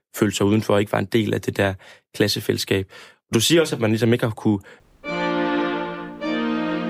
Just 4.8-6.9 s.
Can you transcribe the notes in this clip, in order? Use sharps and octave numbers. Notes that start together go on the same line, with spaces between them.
F3 A#3 D4 D5
F3 A#3 D#4 D5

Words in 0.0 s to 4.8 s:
følte sig udenfor og ikke var en del af det der klassefællesskab. Du siger også, at man ligesom ikke har kunne